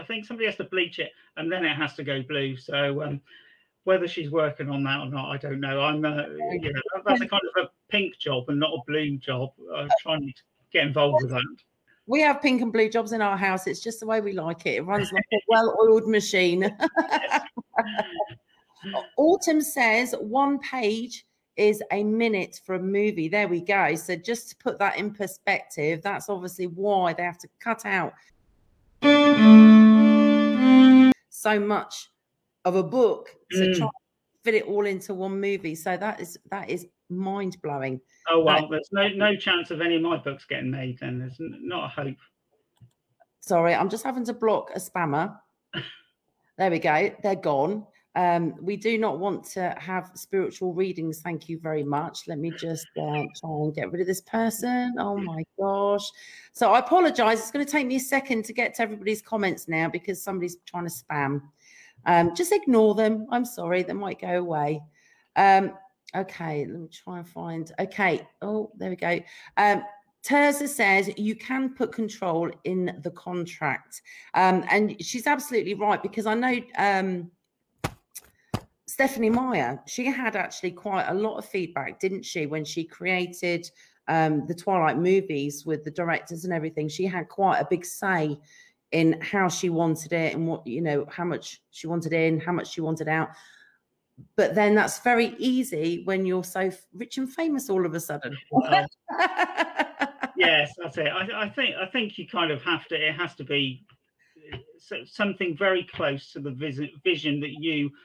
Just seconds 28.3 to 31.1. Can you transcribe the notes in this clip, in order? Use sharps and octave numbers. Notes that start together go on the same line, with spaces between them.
D4
A3
D4
C4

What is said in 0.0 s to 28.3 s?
I think somebody has to bleach it and then it has to go blue. So um, whether she's working on that or not, I don't know. I'm, uh, you know, that's a kind of a pink job and not a blue job. I'm trying to get involved with that. We have pink and blue jobs in our house. It's just the way we like it. It runs like a well-oiled machine. Autumn says one page is a minute for a movie. There we go. So just to put that in perspective, that's obviously why they have to cut out